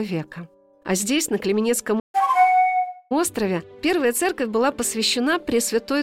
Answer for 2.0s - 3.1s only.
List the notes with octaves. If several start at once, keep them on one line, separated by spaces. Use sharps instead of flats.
G5
C#6
C6
F#5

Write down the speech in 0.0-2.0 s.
века. А здесь, на Клеменецком